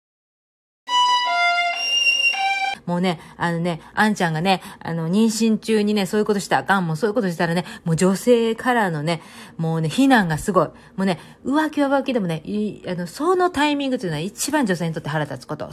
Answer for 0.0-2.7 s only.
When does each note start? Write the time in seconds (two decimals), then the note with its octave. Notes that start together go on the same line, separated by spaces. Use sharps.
0.89 B5
1.27 F5
1.76 F7
2.36 G5